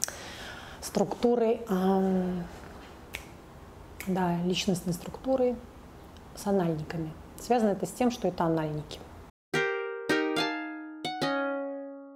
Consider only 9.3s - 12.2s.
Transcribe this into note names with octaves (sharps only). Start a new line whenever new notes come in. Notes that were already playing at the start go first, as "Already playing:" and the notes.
G4 A#4 C5
D#4 G4 A#4
F5 G#5 A5
F#5
C#4 D#5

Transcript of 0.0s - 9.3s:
структурой, эм, да, личностной структурой с анальниками. Связано это с тем, что это анальники.